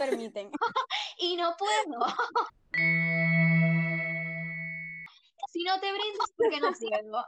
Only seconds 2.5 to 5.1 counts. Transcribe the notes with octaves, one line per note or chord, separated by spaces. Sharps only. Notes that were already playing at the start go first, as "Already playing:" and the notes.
E3 E5 B6 C#7